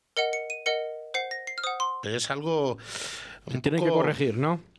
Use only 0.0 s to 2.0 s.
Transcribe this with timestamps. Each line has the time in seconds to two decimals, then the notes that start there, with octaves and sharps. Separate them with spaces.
0.17 A#4 D#5 F#5 C#7
0.33 C#7
0.50 D#7
0.66 A#4 D#5 F#5 C#7
1.14 C5 F#5 C7
1.31 A#6
1.47 C7
1.58 F6
1.64 C5 F#5 D#6
1.80 C6